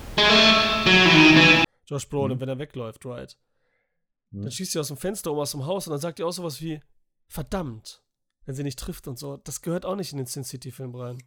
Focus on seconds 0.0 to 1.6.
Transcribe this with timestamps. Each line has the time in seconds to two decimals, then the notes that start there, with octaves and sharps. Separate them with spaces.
0.18 G#3
0.30 A3
0.86 F#3
1.05 E3
1.14 D#3
1.37 E3